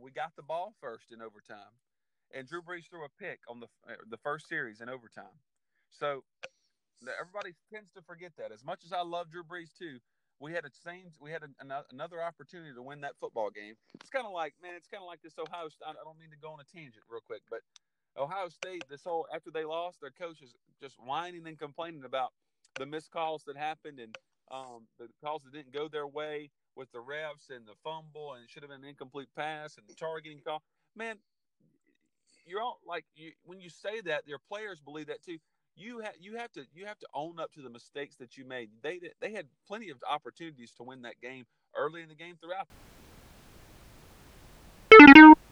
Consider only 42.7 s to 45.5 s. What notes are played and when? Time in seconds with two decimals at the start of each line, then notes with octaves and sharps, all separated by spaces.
44.92 A4
44.99 D4
45.07 C#4
45.15 D#4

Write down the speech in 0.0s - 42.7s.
We got the ball first in overtime, and Drew Brees threw a pick on the uh, the first series in overtime. So everybody tends to forget that. As much as I love Drew Brees too, we had a same we had a, ano- another opportunity to win that football game. It's kind of like man, it's kind of like this Ohio. I don't mean to go on a tangent real quick, but Ohio State this whole after they lost, their coach is just whining and complaining about the missed calls that happened and um, the calls that didn't go their way with the refs and the fumble and it should have been an incomplete pass and the targeting call. Man, you're all like you when you say that, their players believe that too. You have you have to you have to own up to the mistakes that you made. They they had plenty of opportunities to win that game early in the game, throughout